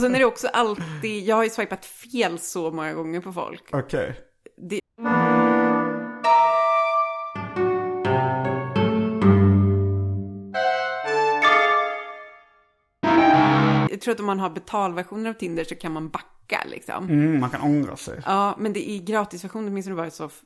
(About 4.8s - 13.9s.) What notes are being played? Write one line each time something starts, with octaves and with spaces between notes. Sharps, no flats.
E3 A#3 B3 D4
E5 A#5 D6
D4
F#4
C3
C#5
A3
G2
C5 E5 F#5
D3 A5
G#4 D#5 F5 D6 A6 C#7
D#4 E4 F5 A#5
D#4 G5 G#5
C#2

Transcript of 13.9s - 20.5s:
jag tror att om man har betalversioner av Tinder så kan man backa liksom. Mm, man kan ångra sig. Ja, men det är gratisversionen, åtminstone var det så